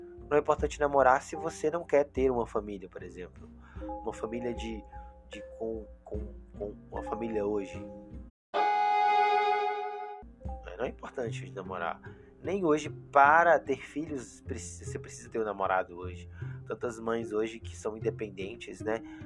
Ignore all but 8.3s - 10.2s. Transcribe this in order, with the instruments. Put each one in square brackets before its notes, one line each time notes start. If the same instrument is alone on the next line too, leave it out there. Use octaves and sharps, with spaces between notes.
[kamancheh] G#4 F#5